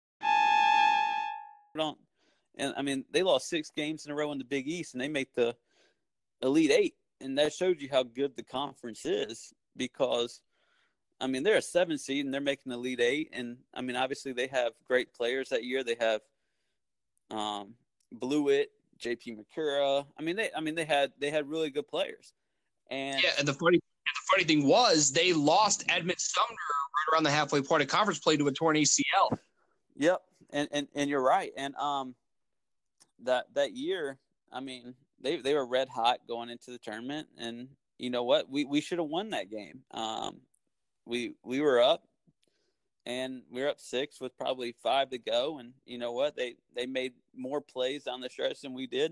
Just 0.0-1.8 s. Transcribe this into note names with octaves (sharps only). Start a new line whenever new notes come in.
G#5 A5